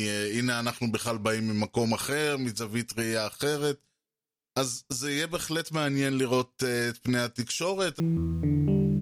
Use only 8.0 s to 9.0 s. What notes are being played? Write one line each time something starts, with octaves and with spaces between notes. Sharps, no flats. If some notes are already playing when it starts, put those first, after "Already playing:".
Already playing: E3
E2
D3
G3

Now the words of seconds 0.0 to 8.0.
הנה אנחנו בכלל באים ממקום אחר, מזווית ראייה אחרת. אז זה יהיה בהחלט מעניין לראות uh, את פני התקשורת.